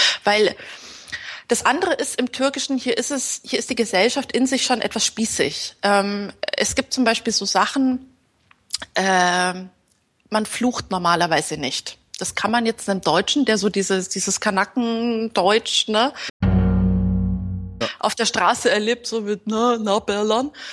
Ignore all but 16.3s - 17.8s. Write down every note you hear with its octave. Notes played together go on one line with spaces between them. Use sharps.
A#1 F#2